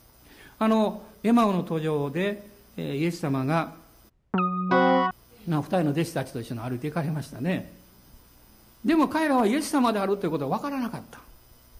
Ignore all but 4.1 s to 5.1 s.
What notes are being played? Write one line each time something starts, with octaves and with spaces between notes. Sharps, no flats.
F#3 D#6
C4 F#4 B5 C#6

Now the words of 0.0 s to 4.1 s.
あの、エマオの登場で、イエス様が、